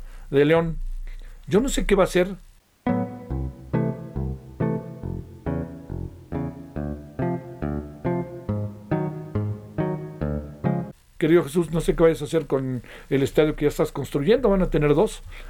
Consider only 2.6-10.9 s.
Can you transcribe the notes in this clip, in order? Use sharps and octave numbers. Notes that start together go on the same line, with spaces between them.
A2 F#3 B3
C2
C3 E3 A3
C2
C3 E3 A3
F1
E2 C#3
F1
E2 C#3
D2
C3 F3
D2
C3 F3
G#2
D#3 F#3
G#2
D#3 F#3
D2
C#3 F3 G#3